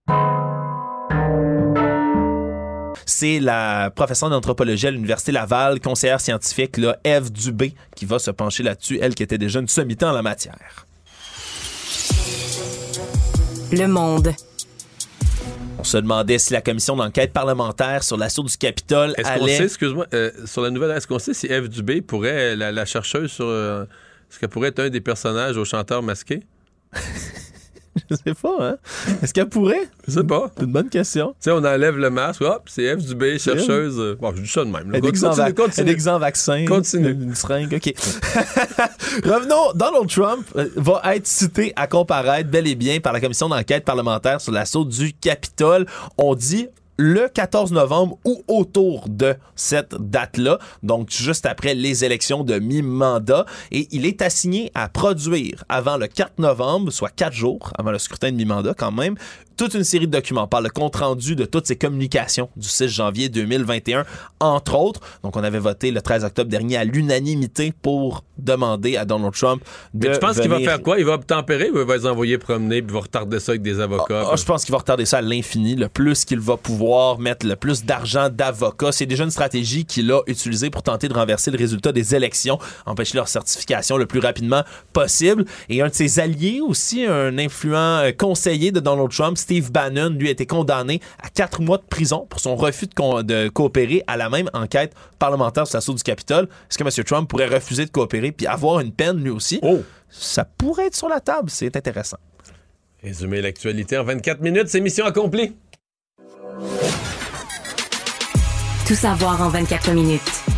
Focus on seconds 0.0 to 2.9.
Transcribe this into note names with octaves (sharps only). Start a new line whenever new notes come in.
D3 F3 G#3 B3 C4
C2 D3 D#3
D2 A2 F3
D4 A4 E5 A#5
D#2 G#3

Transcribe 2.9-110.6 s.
C'est la professeure d'anthropologie à l'Université Laval, conseillère scientifique, là, Eve Dubé, qui va se pencher là-dessus, elle qui était déjà une sommité en la matière. Le Monde. On se demandait si la commission d'enquête parlementaire sur l'assaut du Capitole est-ce allait... Qu'on sait, excuse-moi, euh, sur la nouvelle, est-ce qu'on sait si Eve Dubé pourrait, la, chercheuse sur... Euh, est-ce qu'elle pourrait être un des personnages au chanteur masqué? Je sais pas, hein? Est-ce qu'elle pourrait? Je sais pas. C'est une bonne question. Tu sais, on enlève le masque, hop, c'est Eve Dubé, chercheuse. Bon, je dis ça de même. Elle est en vaccin. Continue. Une seringue, OK. Revenons, Donald Trump euh, va être cité à comparaître bel et bien par la commission d'enquête parlementaire sur l'assaut du Capitole. On dit le 14 novembre ou autour de cette date-là, donc juste après les élections de mi-mandat, et il est assigné à produire avant le 4 novembre, soit quatre jours avant le scrutin de mi-mandat quand même, toute une série de documents par le compte rendu de toutes ces communications du 6 janvier 2021, entre autres. Donc, on avait voté le 13 octobre dernier à l'unanimité pour demander à Donald Trump de. Mais tu penses qu'il va faire quoi? Il va obtempérer ou il va les envoyer promener puis il va retarder ça avec des avocats? Ah, je pense qu'il va retarder ça à l'infini. Le plus qu'il va pouvoir mettre le plus d'argent d'avocats. C'est déjà une stratégie qu'il a utilisée pour tenter de renverser le résultat des élections, empêcher leur certification le plus rapidement possible. Et un de ses alliés aussi, un influent euh, conseiller de Donald Trump, Steve Bannon, lui, a été condamné à quatre mois de prison pour son refus de, coopérer à la même enquête parlementaire sur l'assaut du Capitole. Est-ce que M. Trump pourrait refuser de coopérer puis avoir une peine lui aussi? Oh! Ça pourrait être sur la table. C'est intéressant. Résumer l'actualité en 24 minutes, c'est mission accomplie. Tout savoir en 24 minutes.